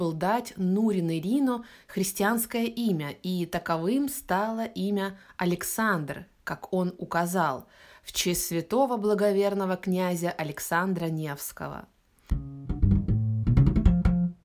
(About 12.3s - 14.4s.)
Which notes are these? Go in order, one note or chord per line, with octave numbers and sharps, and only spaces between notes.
C#3
D3
G2
E2
F2
A2
A#2
C#3
F3
A3
F3
F3